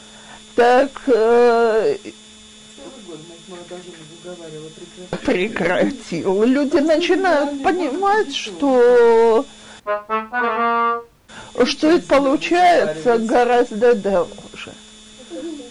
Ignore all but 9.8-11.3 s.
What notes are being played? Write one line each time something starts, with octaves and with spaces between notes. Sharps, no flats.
G#3
A3
B3
A#3
A3
A#3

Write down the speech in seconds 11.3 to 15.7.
что это получается гораздо дороже.